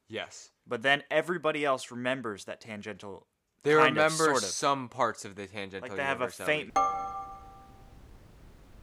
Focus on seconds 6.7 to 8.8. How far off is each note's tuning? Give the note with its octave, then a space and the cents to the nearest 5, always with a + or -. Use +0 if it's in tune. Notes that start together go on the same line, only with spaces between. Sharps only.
B4 -30 G5 +0 D6 +10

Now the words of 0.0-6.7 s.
yes. But then everybody else remembers that tangential. They kind of, remember sort of. some parts of the tangential like they have a universe, at faint least.